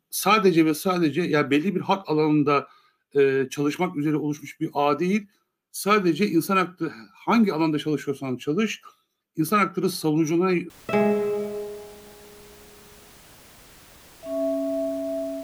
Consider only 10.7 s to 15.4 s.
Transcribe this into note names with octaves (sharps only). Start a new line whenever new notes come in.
G#3 E5
C#4 E5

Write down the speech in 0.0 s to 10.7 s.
sadece ve sadece yani belli bir hak alanında e, çalışmak üzere oluşmuş bir ağ değil. Sadece insan hakları hangi alanda çalışıyorsan çalış, insan hakları savunucularına,